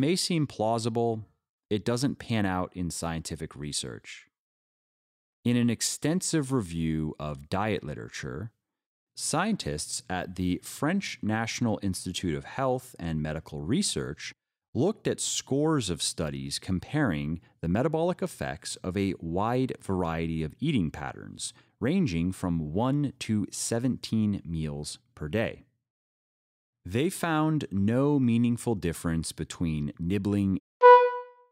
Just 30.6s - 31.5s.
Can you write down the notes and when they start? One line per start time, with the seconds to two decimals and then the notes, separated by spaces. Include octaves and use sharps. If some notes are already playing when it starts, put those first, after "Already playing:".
30.83 B4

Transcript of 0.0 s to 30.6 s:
may seem plausible, it doesn't pan out in scientific research. In an extensive review of diet literature, Scientists at the French National Institute of Health and Medical Research looked at scores of studies comparing the metabolic effects of a wide variety of eating patterns, ranging from 1 to 17 meals per day. They found no meaningful difference between nibbling